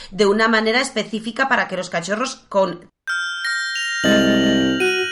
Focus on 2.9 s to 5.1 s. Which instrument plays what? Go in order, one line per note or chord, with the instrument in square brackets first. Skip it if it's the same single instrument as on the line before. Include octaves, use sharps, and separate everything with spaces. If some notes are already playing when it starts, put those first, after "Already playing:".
[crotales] F6 G6
F6 A#6
F7
[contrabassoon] C2 [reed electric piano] G#3 D#5 A6 [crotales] F#7
[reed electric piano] F#4 [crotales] F#6 D#7